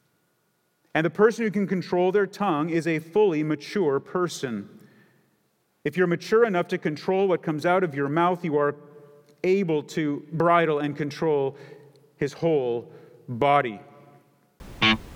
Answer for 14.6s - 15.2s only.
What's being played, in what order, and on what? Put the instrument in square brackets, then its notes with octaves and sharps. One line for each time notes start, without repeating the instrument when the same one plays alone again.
[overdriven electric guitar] A2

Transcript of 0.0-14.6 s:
And the person who can control their tongue is a fully mature person. If you're mature enough to control what comes out of your mouth, you are able to bridle and control his whole body.